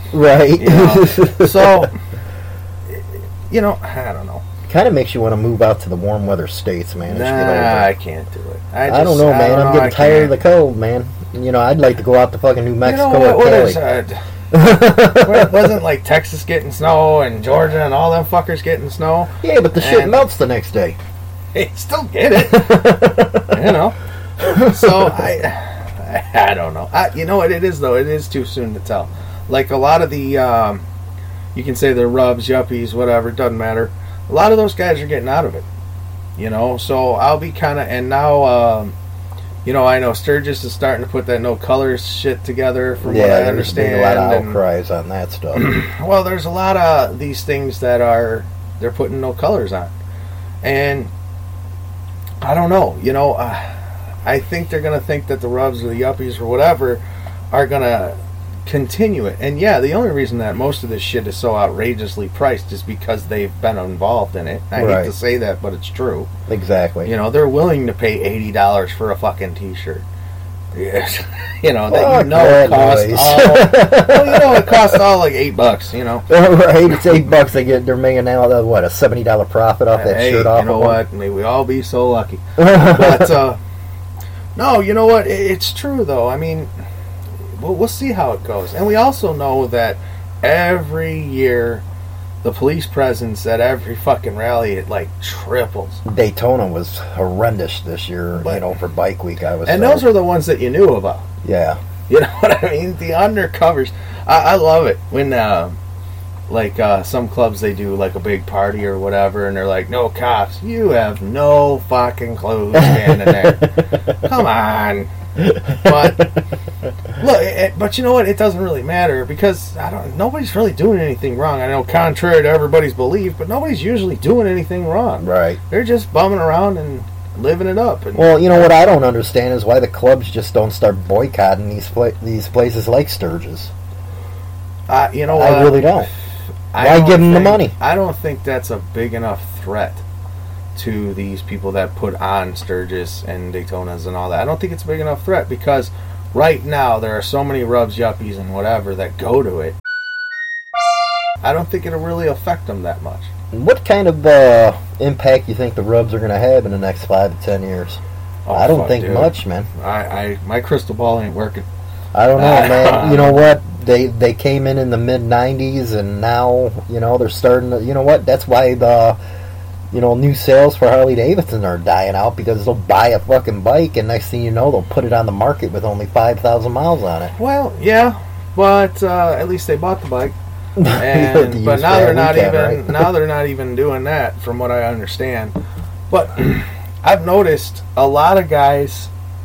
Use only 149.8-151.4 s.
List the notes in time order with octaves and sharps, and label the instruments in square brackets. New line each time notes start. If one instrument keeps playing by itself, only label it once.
[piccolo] F#6
A#6
[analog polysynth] F5 [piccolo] D6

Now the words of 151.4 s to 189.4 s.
I don't think it'll really affect them that much. What kind of uh, impact you think the Rubs are going to have in the next five to ten years? Oh, I don't fuck, think dude. much, man. I, I my crystal ball ain't working. I don't know, man. You know what? They they came in in the mid '90s, and now you know they're starting. to You know what? That's why the you know new sales for Harley Davidson are dying out because they'll buy a fucking bike, and next thing you know, they'll put it on the market with only five thousand miles on it. Well, yeah, but uh, at least they bought the bike. And but now they're not weekend, even right? now they're not even doing that from what I understand. But I've noticed a lot of guys,